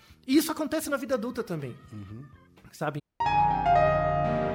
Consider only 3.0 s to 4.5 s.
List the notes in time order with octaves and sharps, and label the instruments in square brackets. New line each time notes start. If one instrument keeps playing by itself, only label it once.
[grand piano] A#5
[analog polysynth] G1 F2 D3 [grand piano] G#5
[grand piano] G5
F5
D#5
[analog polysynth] G1 F2 D#3 G3 A#3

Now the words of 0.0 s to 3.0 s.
E isso acontece na vida adulta também. Sabe?